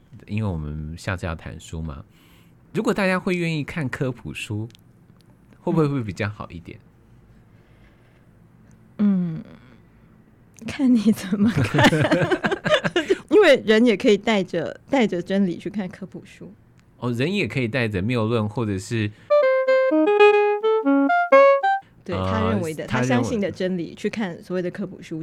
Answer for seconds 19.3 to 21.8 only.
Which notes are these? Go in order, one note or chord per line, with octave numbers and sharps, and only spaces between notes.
D5
C5
C5
D#4
G#4
G#4
G#4
A4
C#4
F5
C#5
G5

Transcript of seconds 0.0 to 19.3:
因为我们下次要谈书嘛。如果大家会愿意看科普书，会不会会比较好一点？嗯。看你怎么看，因为人也可以带着带着真理去看科普书。哦，人也可以带着谬论，或者是